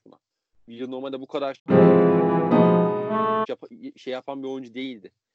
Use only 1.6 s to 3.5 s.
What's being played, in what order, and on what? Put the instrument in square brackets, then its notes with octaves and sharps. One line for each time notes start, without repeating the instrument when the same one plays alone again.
[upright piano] C3 F3 G#3 C4 [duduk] E3
[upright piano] B2 G#3 B3 D#4 [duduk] F3
[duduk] A3